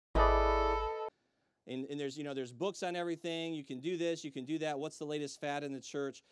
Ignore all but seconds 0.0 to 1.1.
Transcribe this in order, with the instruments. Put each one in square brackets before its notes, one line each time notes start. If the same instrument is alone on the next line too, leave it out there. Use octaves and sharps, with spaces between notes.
[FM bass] G#1 [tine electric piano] E4 G#4 D5 [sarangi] A4 [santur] B4 D#5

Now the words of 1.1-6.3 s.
and, and, there's, you know, there's books on everything. You can do this, you can do that. What's the latest fad in the church?